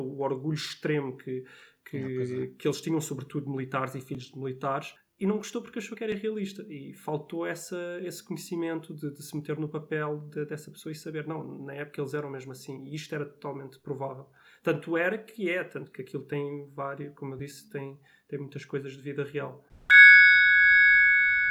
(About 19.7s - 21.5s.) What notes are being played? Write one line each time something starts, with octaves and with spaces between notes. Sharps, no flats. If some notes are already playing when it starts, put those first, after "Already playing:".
F#6 G#6 C#7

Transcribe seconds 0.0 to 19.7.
o orgulho extremo que, que, é, é. que eles tinham, sobretudo militares e filhos de militares, e não gostou porque achou que era irrealista e faltou essa, esse conhecimento de, de se meter no papel de, dessa pessoa e saber, não, na época eles eram mesmo assim e isto era totalmente provável. Tanto era que é, tanto que aquilo tem várias, como eu disse, tem, tem muitas coisas de vida real.